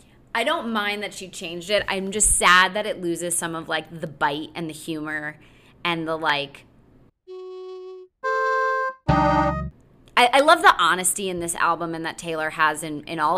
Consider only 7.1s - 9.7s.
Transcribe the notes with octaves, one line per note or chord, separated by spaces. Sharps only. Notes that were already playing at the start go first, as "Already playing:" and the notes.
F#4
A4 C5
C#2 E3 F#3 D4 D#4 D#5 G5